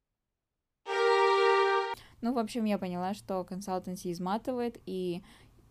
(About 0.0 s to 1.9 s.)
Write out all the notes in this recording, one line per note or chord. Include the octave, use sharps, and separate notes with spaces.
G4 A#4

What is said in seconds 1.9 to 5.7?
Ну, в общем, я поняла, что консалтенси изматывает, и